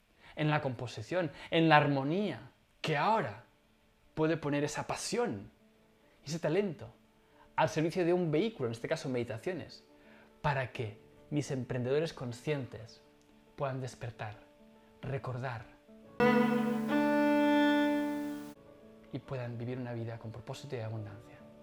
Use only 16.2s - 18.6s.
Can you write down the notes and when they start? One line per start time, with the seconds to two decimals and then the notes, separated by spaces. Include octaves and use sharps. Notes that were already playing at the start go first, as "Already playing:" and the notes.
Already playing: D3 A3 B3
16.88 D4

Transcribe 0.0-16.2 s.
en la composición, en la armonía, que ahora puede poner esa pasión ese talento al servicio de un vehículo, en este caso meditaciones, para que mis emprendedores conscientes puedan despertar, recordar